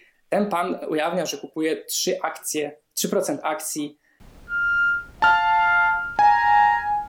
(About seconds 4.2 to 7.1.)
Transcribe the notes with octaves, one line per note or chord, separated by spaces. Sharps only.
F6
F5 A5 F6
G#5 A#5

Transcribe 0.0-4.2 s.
Ten pan ujawnia, że kupuje 3 akcje, 3% akcji